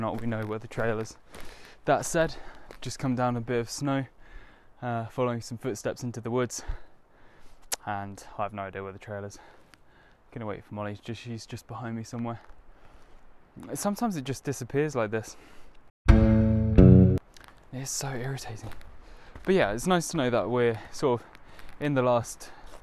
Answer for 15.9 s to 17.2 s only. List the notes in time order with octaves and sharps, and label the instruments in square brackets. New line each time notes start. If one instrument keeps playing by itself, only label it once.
[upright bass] E2 A2
[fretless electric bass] F#2 [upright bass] B2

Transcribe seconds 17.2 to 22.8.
It's so irritating. But yeah, it's nice to know that we're sort of in the last